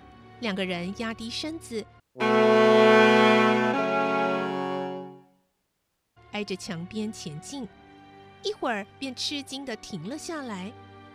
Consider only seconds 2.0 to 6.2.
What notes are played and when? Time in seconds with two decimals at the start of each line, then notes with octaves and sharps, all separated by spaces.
2.18 B2 A3
3.72 C#3 F#3 A3 C#4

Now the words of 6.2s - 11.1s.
挨着墙边前进，一会儿便吃惊地停了下来。